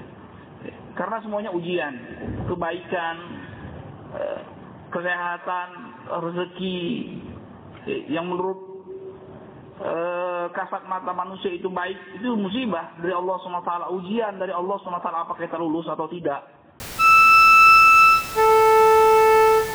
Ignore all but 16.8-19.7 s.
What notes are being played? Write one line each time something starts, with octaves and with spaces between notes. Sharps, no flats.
E6
A4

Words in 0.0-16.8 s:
Karena semuanya ujian, kebaikan, eh, kesehatan, rezeki yang menurut eh, kasat mata manusia itu baik, itu musibah dari Allah SWT, ujian dari Allah SWT apakah kita lulus atau tidak.